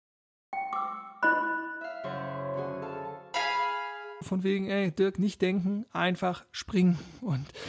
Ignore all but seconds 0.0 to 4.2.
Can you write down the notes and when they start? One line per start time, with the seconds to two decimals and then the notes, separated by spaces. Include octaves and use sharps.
0.53 G5
0.73 D6 E6
1.23 E4 D#5 B5 F#6
1.81 E5 F5
2.04 F#2 C#3 F#3 E4 C5 C#6
2.54 D3 C#4 F#4 G#4
2.82 A4 F5 A5
3.34 G#4 F5 B5